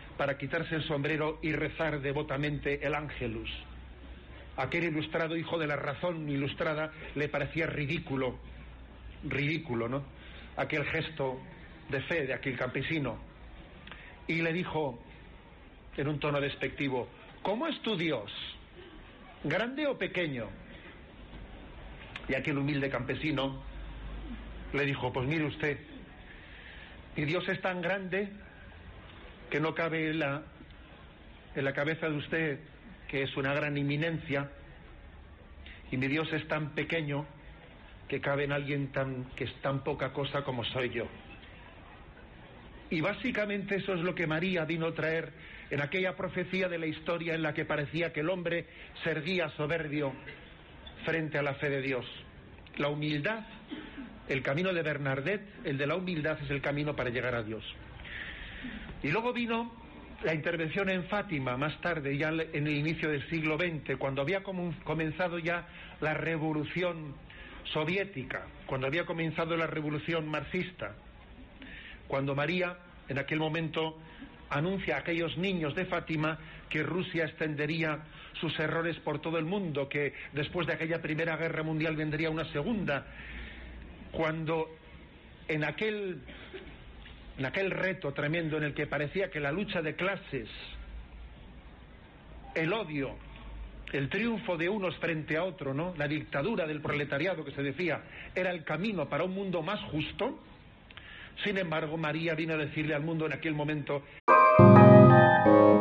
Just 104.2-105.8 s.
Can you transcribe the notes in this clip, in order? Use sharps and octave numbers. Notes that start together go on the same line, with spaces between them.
B4 C5 D#5 D6
A2 C3 F3 G3
B4 D#5 G#5
G5 A5
G#2 G#3 C#5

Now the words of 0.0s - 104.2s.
para quitarse el sombrero y rezar devotamente el ángelus. Aquel ilustrado hijo de la razón ilustrada le parecía ridículo, ridículo, ¿no? Aquel gesto de fe de aquel campesino. Y le dijo, en un tono despectivo, ¿cómo es tu Dios? ¿Grande o pequeño? Y aquel humilde campesino le dijo, pues mire usted, mi Dios es tan grande que no cabe en la, en la cabeza de usted, que es una gran inminencia, y mi Dios es tan pequeño que cabe en alguien tan, que es tan poca cosa como soy yo. Y básicamente eso es lo que María vino a traer en aquella profecía de la historia en la que parecía que el hombre se erguía soberbio frente a la fe de Dios. La humildad, el camino de Bernardet, el de la humildad es el camino para llegar a Dios. Y luego vino la intervención en Fátima más tarde, ya en el inicio del siglo XX, cuando había comenzado ya la revolución soviética, cuando había comenzado la revolución marxista, cuando María en aquel momento anuncia a aquellos niños de Fátima que Rusia extendería sus errores por todo el mundo, que después de aquella primera guerra mundial vendría una segunda, cuando en aquel, en aquel reto tremendo en el que parecía que la lucha de clases, el odio, el triunfo de unos frente a otro, ¿no? La dictadura del proletariado que se decía era el camino para un mundo más justo. Sin embargo, María vino a decirle al mundo en aquel momento